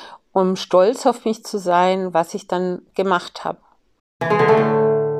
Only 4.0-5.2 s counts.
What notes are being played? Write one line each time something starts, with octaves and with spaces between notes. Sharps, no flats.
E3
G#3
D3
A3
A2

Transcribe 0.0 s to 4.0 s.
um stolz auf mich zu sein, was ich dann gemacht habe.